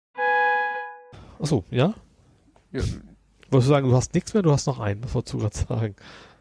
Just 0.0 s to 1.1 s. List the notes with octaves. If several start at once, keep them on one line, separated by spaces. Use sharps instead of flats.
B4 G#5